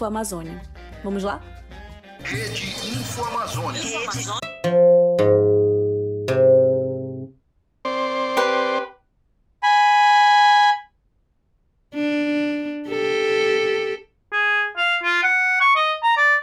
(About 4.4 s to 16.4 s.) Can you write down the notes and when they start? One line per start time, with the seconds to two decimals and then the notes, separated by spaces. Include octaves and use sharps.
4.42 E5
4.64 F3
5.19 G#2
6.28 C3
7.85 C4 C5 D5
8.37 G4 B4
9.63 G#5 B5
11.94 D4
12.89 G4 A4
14.32 G#4
14.77 F5
15.03 F4
15.23 F#5
15.61 C#6
15.76 D#5
16.03 A#5
16.17 D5